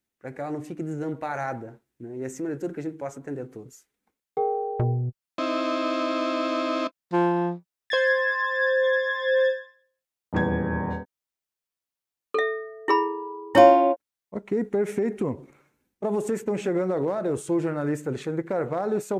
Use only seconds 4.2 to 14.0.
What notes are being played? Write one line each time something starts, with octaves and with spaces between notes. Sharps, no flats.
G#4 A#4 G5
B2
C4 D#4 E4
F3
C5 G#6 A6
D#1 E2 G#6
A4 E5
E4 G#4 B5
C#4 E4 F4 C#5